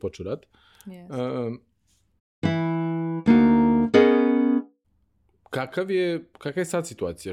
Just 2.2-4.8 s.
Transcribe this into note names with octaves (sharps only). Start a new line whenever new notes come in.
E3 E4
D2 A#3 D#4 F#4
B3 C#4 G#4 A#4 D#5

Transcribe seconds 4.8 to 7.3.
kakav je, kakva je sad situacija?